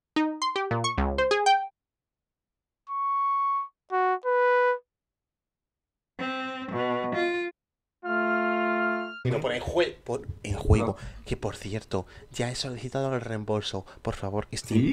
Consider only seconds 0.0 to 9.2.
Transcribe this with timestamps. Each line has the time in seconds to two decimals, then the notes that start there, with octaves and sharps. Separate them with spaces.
0.16 D#4
0.42 C6
0.56 G4
0.71 A#2
0.84 C#6
0.98 C#2
1.18 C5
1.31 G#4
1.46 G5
2.90 C#6
3.92 F#4
4.26 B4
6.19 C4
6.72 B2
7.15 F4
8.05 A3 F4 F6